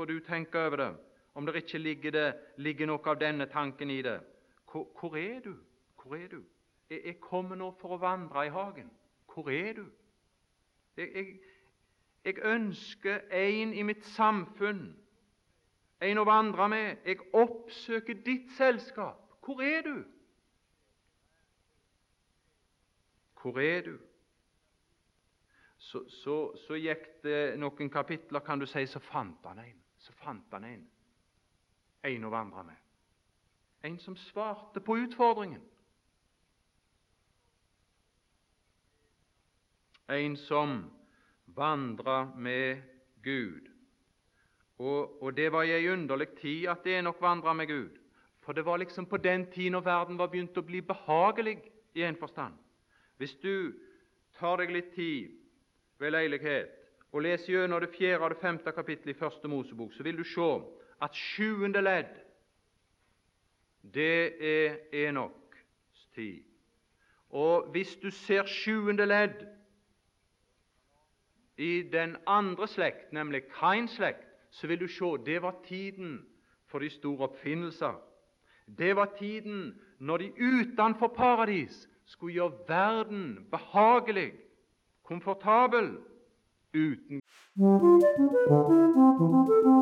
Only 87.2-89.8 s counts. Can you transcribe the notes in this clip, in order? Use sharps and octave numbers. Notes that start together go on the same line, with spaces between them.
G3
F4
D5
C#4
B4
D3
E4
C4
E3
C4
A4
C4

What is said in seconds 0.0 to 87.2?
du tenke over det, om det ikke ligger, det, ligger noe av denne tanken i det. Hvor, er du? Hvor er du? Jeg, jeg kommer nå for å vandre i hagen. Hvor er du? Jeg, jeg, jeg ønsker en i mitt samfunn, en å vandre med. Jeg oppsøker ditt selskap. Hvor er du? Hvor er du? Så, så, så gikk det noen kapitler, kan du si, så fant han en. Så fant han en. En å vandre med. En som svarte på utfordringen. en som vandra med Gud. Og, og, det var i ei underlig tid at Enok vandra med Gud. For det var liksom på den tid når verden var begynt å bli behagelig i en forstand. Hvis du tar deg litt tid ved leilighet og leser gjennom det fjerde og det femte kapittelet i Første Mosebok, så vil du se at sjuende ledd, det er Enoks tid. Og hvis du ser sjuende ledd i den andre slekt, nemlig Kains slekt, så vil du se det var tiden for de store oppfinnelser. Det var tiden når de utenfor paradis skulle gjøre verden behagelig, komfortabel, uten